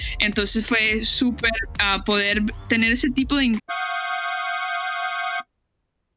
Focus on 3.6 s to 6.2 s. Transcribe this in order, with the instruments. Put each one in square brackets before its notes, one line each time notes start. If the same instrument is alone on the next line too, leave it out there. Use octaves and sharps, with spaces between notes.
[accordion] F5 F#5 C#6 D#6 G6